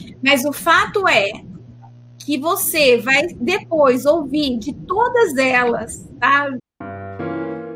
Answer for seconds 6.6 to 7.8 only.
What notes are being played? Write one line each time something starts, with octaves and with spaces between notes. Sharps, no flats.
G2
E3 A#3 C#4 F4